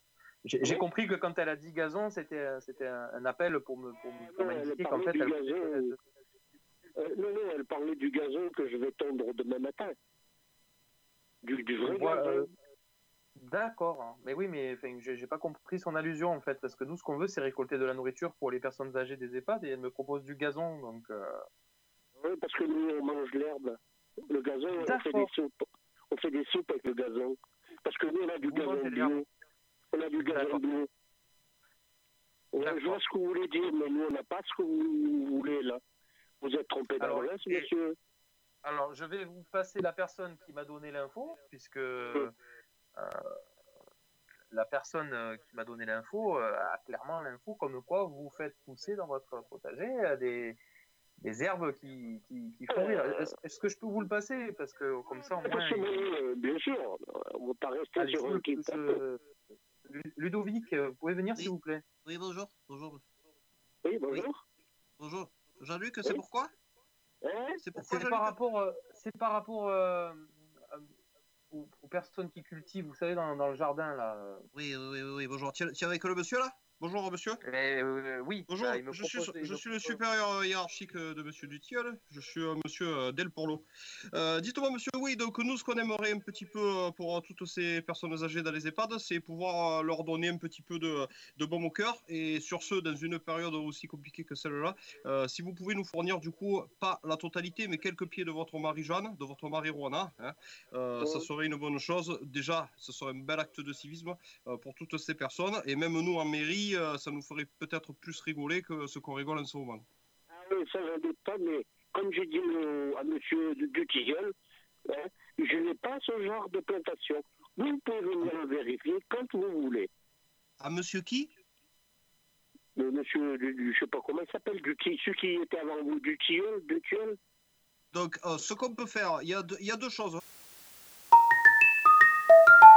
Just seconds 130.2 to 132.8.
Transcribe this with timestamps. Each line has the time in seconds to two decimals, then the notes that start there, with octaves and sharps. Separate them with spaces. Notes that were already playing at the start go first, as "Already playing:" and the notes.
131.12 A#5
131.31 A#6
131.45 A6
131.61 E7
131.85 D#6
132.01 A#6
132.30 E5
132.47 F6
132.62 A5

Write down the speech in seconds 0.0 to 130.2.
J'ai Oui. compris que quand elle a dit gazon, c'était c'était un, appel pour me pour, me- non, elle m'indiquer qu'en parlait fait, du elle gazon. Euh, non, non, elle parlait du gazon que je vais tondre demain matin. Du, du vrai gazon. euh, D'accord, hein. mais oui, mais j'ai pas compris son allusion en fait, parce que nous, ce qu'on veut, c'est récolter de la nourriture pour les personnes âgées des EHPAD et elle me propose du gazon, donc. euh, Oui, parce que nous, on mange l'herbe. Le gazon, on fait des soupes. On fait des soupes avec le gazon. Parce que nous, on a du Vous gazon bio. On a du gazon bio. Je vois ce que vous voulez dire, mais nous, on n'a pas ce que vous voulez, là. Vous êtes trompé d'adresse, monsieur. Alors, je vais vous passer la personne qui m'a donné l'info, puisque euh, la personne euh, qui m'a donné l'info euh, a clairement l'info comme quoi vous faites pousser dans votre potager des, des herbes qui, qui, qui font rire. Est-ce est-ce que je peux vous le passer? Parce que comme ça, au moins. Il- euh, bien sûr, on ne va pas rester sur ce- ce- Ludovic, euh, vous pouvez venir s'il vous plaît Oui, bonjour. Bonjour. Oui, bonjour. Bonjour. Jean-Luc, c'est Oui. pourquoi? Hein? C'est pourquoi C'est par rapport, euh, c'est par rapport euh, aux, aux personnes qui cultivent, vous savez, dans, dans le jardin, là. euh, Oui, oui, oui, oui, bonjour. Tu es tu es avec le monsieur là? Bonjour monsieur. euh, oui, Bonjour, bah, je, suis, je le supérieur hiérarchique euh, de monsieur Dutiol. Je suis euh, monsieur euh, Del Porlo. Euh, Dites-moi monsieur, oui, donc nous ce qu'on aimerait un petit peu pour toutes ces personnes âgées dans les EHPAD, c'est pouvoir leur donner un petit peu de, de baume au cœur. Et sur ce, dans une période aussi compliquée que celle-là, si vous pouvez nous fournir du coup, pas la totalité, mais quelques pieds de votre Marie-Jeanne, de votre Marie-Rwana, hein, euh, ça serait une bonne chose. Déjà, ce serait un bel acte de civisme pour toutes ces personnes. Et même nous en mairie, euh, ça nous ferait peut-être plus rigoler que ce qu'on rigole en ce moment. Ah oui, ça, j'en doute pas, mais comme j'ai dit à monsieur du du Tilleul, hein, je n'ai pas ce genre de plantation. Vous pouvez venir le vérifier quand vous voulez. À monsieur qui? Le monsieur, je sais pas comment il s'appelle, celui qui était avant vous, du Tilleul, du Tilleul? Donc, euh, ce qu'on peut faire, il y, a deux- il y a deux choses.